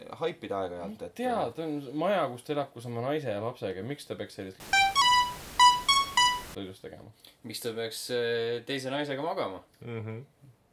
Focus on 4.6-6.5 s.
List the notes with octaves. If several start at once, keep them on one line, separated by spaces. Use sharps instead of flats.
G5
C#6
B5
B5
C#6
B5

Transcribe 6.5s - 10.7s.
lollust tegema? miks ta peaks teise naisega magama? mm. -hmm.